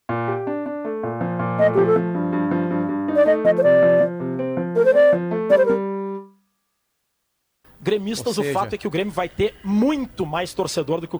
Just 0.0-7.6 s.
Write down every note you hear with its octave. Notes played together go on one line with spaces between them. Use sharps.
A#2
G4
D4
D4
A3
A#2
F3
A#2
A3 D#5
F3 G4
A4
F3
G2
G2
F3
G2
G2
D#4
D5
A3 D#5
F3 D#5
C5
C3 D5
F3
F3
C3
C4
F3
A3 A#4
C5
C4 D5
F3
A3
G3 D5
C5
A#4
G3